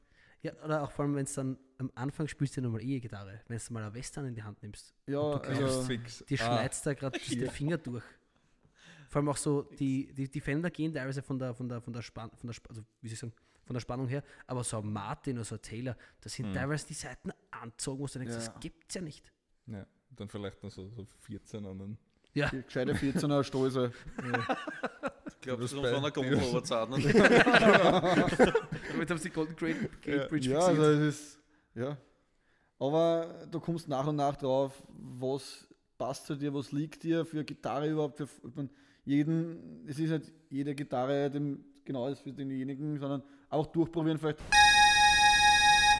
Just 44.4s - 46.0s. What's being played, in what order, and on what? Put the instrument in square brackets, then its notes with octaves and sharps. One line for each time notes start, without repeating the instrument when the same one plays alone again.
[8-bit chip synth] G#5 A#6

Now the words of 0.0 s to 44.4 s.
Ja, oder auch vor allem, wenn es dann am Anfang spielst du ja nochmal E-Gitarre. Wenn du mal eine Western in die Hand nimmst, ja, Also, also, fix. Ah, schneidest da gerade die Finger durch. Vor allem auch so, die, die, die Fender gehen teilweise von der, von der, von der, Span von der, also, wie soll ich sagen, von der Spannung her, aber so ein Martin oder so ein Taylor, da sind teilweise die Seiten anzogen, wo du denkst, Ja. das gibt's ja nicht. Ja. Dann vielleicht noch so, so 14 an den. Ja, die gescheite 14er Stolze. Ich glaube, das ist Das von einer überzahlt. Ne? Damit haben sie Golden Gate, Gate Bridge Ja, also es ist, ja. Aber du kommst nach und nach drauf, was passt zu dir, was liegt dir für Gitarre überhaupt. Für, ich mein, jeden, es ist nicht jede Gitarre dem, genau ist für denjenigen, sondern auch durchprobieren, vielleicht